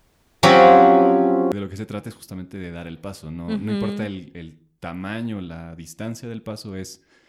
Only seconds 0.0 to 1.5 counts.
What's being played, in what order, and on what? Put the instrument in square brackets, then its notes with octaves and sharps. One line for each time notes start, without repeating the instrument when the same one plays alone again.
[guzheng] F3 F#3 C4 C#4 F#4 G4